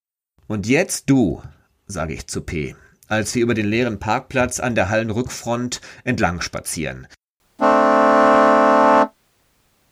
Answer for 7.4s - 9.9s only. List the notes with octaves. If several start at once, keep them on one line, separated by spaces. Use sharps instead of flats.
A3 C4 D4